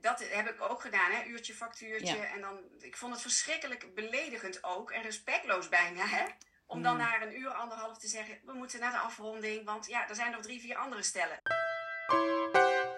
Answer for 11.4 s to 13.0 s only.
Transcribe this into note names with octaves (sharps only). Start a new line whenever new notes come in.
E5 G6
E4 C#5 C6 D6
G4 C5 F#5